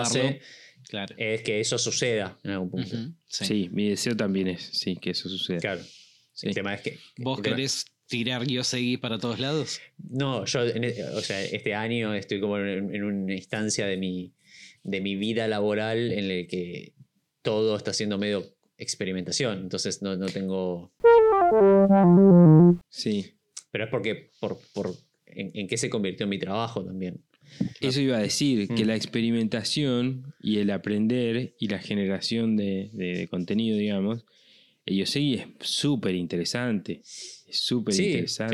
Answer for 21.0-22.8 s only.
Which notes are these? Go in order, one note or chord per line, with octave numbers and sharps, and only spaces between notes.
A#4
A4
G4
F4
A3
G3
G3
F3
G3
F3
D#3
F3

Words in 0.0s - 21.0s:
base Claro. Es que eso suceda en algún punto. Sí. Sí. mi deseo también es, sí, que eso suceda. Claro. Sí. El tema es que. ¿Vos querés tirar yo seguí para todos lados? No, yo, e- o sea, este año estoy como en, en una instancia de mi, de mi vida laboral en el que todo está siendo medio experimentación. Entonces no, no tengo.